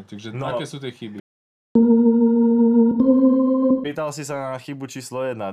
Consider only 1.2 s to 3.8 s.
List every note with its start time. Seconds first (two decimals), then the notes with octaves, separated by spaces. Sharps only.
1.75 A#3
3.00 C4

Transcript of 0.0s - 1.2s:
Takže no, aké sú tie chyby?